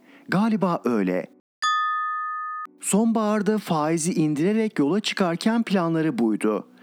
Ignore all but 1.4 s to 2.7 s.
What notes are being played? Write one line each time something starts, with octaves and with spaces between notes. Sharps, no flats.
D#6 A6